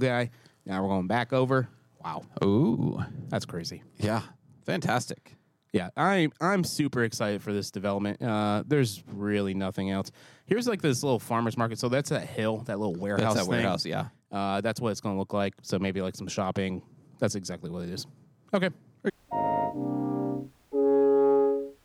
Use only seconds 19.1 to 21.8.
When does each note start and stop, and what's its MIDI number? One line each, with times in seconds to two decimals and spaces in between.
19.32 19.68 32
19.32 19.68 38
19.32 19.68 61
19.32 19.68 75
19.32 19.68 77
19.32 19.68 82
19.75 20.42 48
19.75 20.42 55
19.75 20.42 58
19.75 20.42 62
20.74 21.70 61
20.74 21.70 68